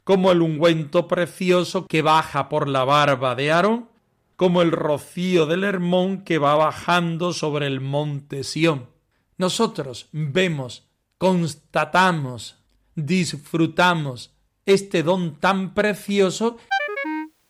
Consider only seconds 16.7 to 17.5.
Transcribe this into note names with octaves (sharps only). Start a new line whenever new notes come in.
G5
D5
G#4
C#5
D#4